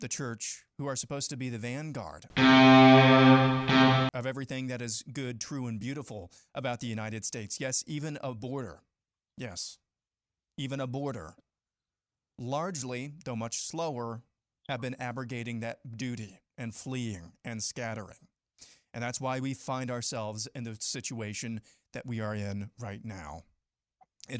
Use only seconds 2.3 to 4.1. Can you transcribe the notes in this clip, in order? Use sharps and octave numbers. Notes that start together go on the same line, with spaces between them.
C3
C3